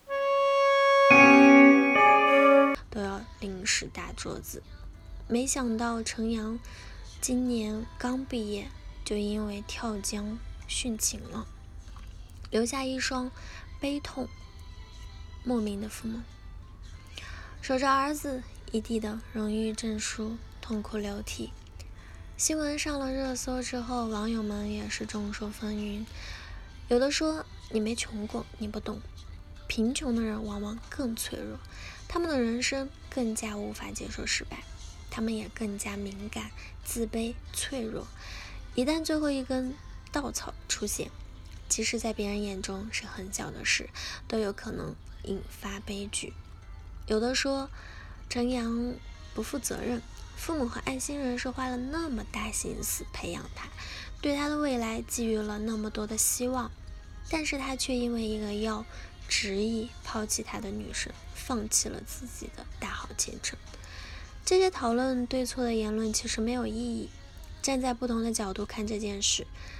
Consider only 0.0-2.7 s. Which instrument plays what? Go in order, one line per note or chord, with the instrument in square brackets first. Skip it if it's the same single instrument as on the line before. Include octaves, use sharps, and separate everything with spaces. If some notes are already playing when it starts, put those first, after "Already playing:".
[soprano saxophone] C#5
[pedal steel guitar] B3 C#4 G4 [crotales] C#7 D#7
[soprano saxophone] G#4 [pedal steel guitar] D5
[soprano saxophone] C#4 [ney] C#5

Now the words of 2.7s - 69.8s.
都要临时搭桌子。没想到陈阳今年刚毕业。就因为跳江殉情了，留下一双悲痛莫名的父母，守着儿子一地的荣誉证书，痛哭流涕。新闻上了热搜之后，网友们也是众说纷纭。有的说你没穷过，你不懂，贫穷的人往往更脆弱，他们的人生更加无法接受失败，他们也更加敏感、自卑、脆弱。一旦最后一根稻草出现，即使在别人眼中是很小的事，都有可能引发悲剧。有的说陈阳不负责任，父母和爱心人士花了那么大心思培养他，对他的未来寄予了那么多的希望，但是他却因为一个药执意抛弃他的女神，放弃了自己的大好前程。这些讨论对错的言论其实没有意义。站在不同的角度看这件事，